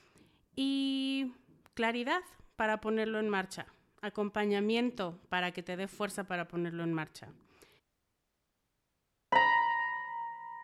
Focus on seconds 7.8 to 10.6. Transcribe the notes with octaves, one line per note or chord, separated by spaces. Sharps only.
A#5 B5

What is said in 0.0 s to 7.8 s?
y claridad para ponerlo en marcha, acompañamiento para que te dé fuerza para ponerlo en marcha.